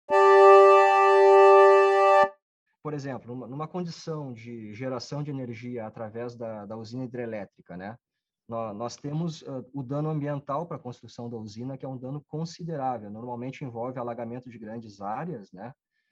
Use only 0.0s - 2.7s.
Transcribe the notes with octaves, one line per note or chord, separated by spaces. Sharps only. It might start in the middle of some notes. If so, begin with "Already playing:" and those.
G4 D5 A5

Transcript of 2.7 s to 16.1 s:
por exemplo, numa, numa, condição de geração de energia através da, da usina hidrelétrica, né? Nós, nós temos uh, o dano ambiental para a construção da usina, que é um dano considerável. Normalmente envolve alagamento de grandes áreas, né?